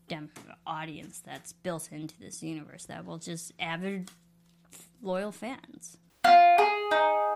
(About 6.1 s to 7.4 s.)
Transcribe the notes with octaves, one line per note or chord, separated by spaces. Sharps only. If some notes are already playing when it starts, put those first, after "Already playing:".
F4
G#4
D#4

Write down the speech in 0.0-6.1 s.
audience that's built into this universe that will just avid loyal fans.